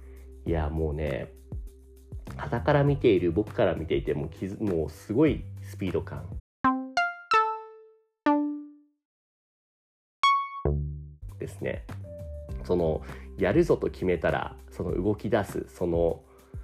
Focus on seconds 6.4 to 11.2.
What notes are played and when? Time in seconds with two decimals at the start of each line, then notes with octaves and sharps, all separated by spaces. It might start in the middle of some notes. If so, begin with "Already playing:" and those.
6.64 C4
6.97 F5
7.31 A4 E6
8.26 D4
10.23 C#6
10.65 D2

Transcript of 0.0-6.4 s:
いやもうね傍から見ている僕から見ていてももうすごいスピード感